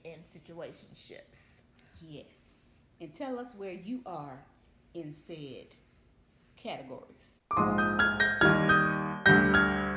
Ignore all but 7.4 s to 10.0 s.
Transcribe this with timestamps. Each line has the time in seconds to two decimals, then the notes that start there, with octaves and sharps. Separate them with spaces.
7.51 D6
7.56 A#1 G#2 F3 G#3 C6 D#6
7.78 D#6 G6
7.99 F6 G#6
8.20 G6 A#6
8.41 D#2 D#3 G3 F6 G#6
8.69 D#6 G6
9.26 D2 D3 G3 G6 A#6
9.54 F6 G#6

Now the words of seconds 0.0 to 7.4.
and situationships. Yes. And tell us where you are in said categories.